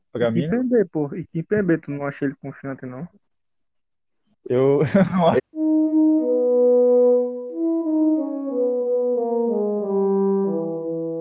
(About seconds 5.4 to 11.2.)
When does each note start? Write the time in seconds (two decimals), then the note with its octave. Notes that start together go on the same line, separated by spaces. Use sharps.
5.55 D#4
5.88 D#4
6.21 B3
7.52 E4
7.84 D#4
8.17 C#4
8.50 B3
8.83 B3
9.16 A#3
9.49 G#3
9.81 G3
10.46 E3
10.79 E3